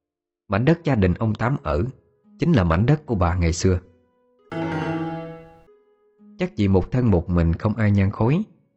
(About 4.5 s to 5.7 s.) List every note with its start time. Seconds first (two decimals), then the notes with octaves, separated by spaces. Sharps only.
4.52 E3
4.62 F#2
4.72 D#3
4.82 E3